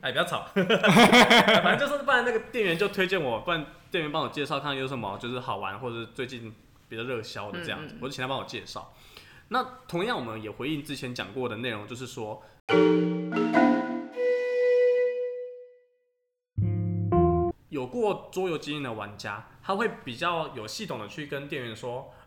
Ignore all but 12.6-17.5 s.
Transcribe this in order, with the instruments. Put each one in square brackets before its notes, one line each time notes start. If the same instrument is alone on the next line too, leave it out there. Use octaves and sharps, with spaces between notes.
[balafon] F3 D#4 G4 A4 A#4 G5
A#3 D#4 G#4
B3 D4 E4 C5 E5 F5
[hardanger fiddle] B4
[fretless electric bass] G#2 F3
[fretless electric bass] E2 E3 F#3 [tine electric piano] F4